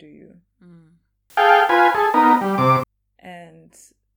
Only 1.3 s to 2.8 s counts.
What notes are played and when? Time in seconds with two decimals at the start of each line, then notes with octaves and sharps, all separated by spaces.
1.37 G#4 A4 F5 G5
1.69 F4 B4 G#5
1.95 G#4 A4
2.14 B3 D#4 A#4
2.41 G3
2.58 C3 D6